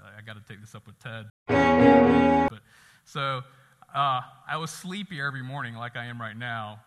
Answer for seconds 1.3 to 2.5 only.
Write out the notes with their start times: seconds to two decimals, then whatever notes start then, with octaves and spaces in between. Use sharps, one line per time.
1.49 E2 C#4
1.77 B2 A#3 C#4
2.05 E2 C#4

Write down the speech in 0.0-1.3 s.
I got to take this up with Ted.